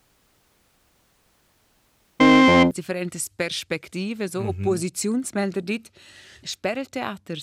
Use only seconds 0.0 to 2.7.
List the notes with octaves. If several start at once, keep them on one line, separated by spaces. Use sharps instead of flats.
D#3 C4
F2